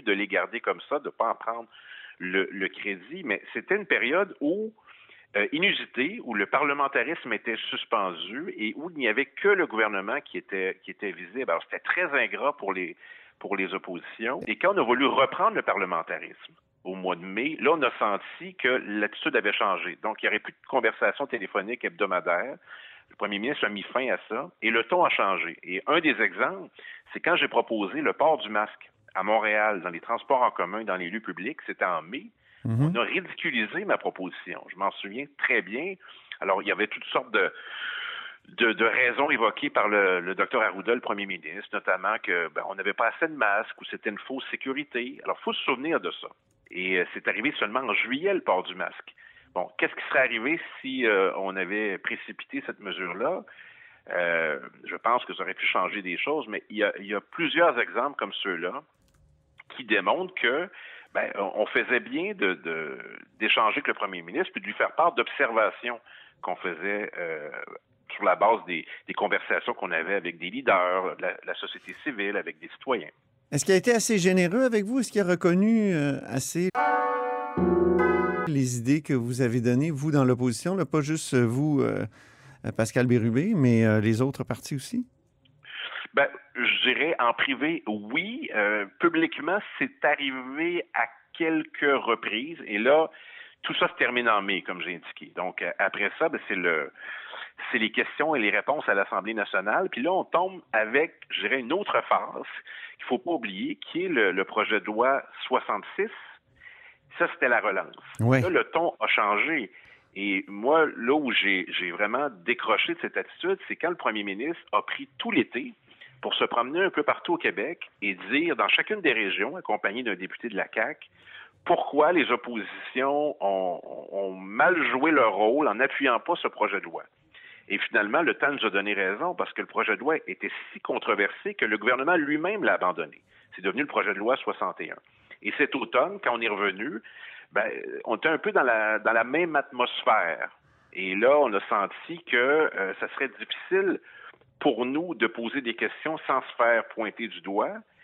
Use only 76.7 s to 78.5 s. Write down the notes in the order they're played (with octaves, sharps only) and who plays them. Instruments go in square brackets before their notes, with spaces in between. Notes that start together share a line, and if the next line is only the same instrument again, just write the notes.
[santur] B3 C#4 D4
[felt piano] E2 F3 F#3
[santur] G#4 B4